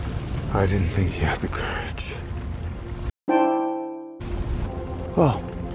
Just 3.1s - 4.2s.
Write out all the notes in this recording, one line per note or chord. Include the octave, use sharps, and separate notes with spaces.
D4 E4 C5 G5 A5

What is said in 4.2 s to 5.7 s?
Well,